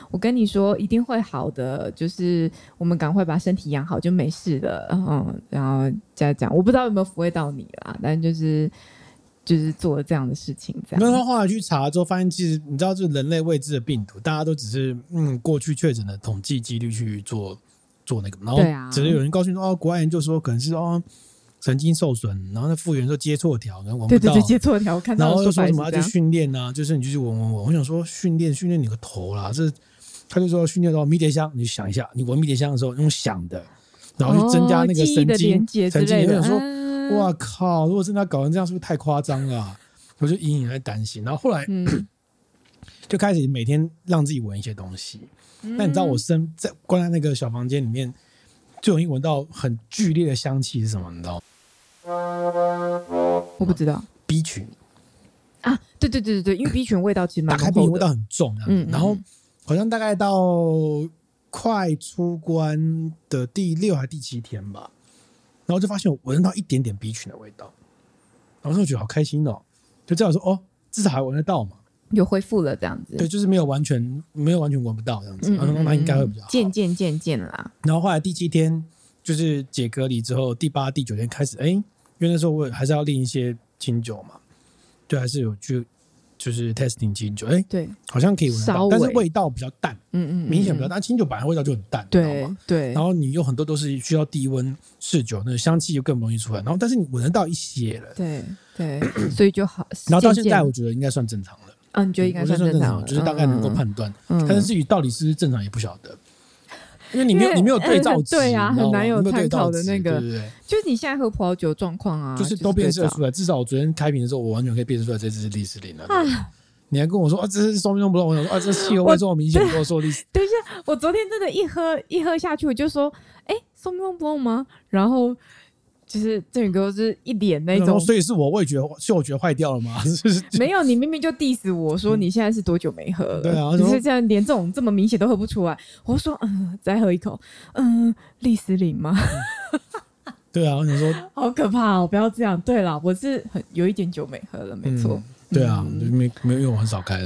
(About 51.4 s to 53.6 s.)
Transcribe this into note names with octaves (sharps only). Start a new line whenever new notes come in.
F3
F3
F2